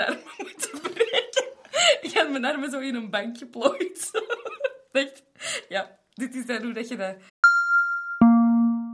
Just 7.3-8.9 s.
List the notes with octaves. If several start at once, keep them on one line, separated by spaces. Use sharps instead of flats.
F6
A#3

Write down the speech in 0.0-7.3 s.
armen moeten breken. Ik had mijn armen zo in een bank geplooid. Echt, ja, dit is dan hoe, dat je, dat,